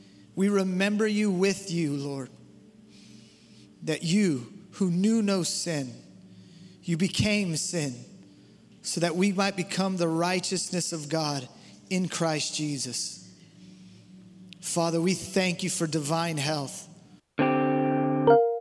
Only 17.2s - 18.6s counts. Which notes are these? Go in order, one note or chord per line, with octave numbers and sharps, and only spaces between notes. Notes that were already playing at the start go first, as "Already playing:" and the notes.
D3 C4 G4
A#4 F5